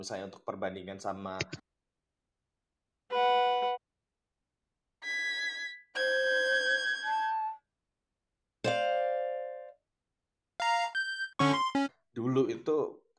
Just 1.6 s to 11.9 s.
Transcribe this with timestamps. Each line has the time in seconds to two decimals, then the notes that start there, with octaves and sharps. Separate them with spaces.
3.11 B4 F#5
5.04 G#6 B6
5.96 C5 G6 G#6
7.04 A5
8.64 C5 D5 F5
10.60 F5 A#5
10.95 G6
11.39 D3 C#4 C#6
11.53 C6
11.74 C#4